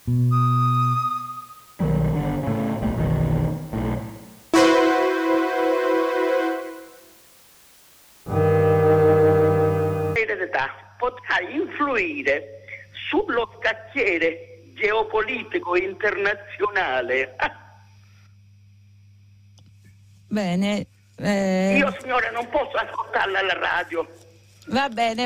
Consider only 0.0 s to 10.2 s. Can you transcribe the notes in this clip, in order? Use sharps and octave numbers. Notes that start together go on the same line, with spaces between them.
B2
D#6
B1 D#3 F#3 G3
G1 D3
A2 C#3
D1 B1 G3 A3
F#1 B1 E2 D#3
B1 A2
E4 F#4 B4 C5
G2 D#3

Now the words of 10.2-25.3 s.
eredità potrà influire sullo scacchiere geopolitico internazionale? Bene. Eh... Io signora non posso ascoltarla alla radio. Va bene,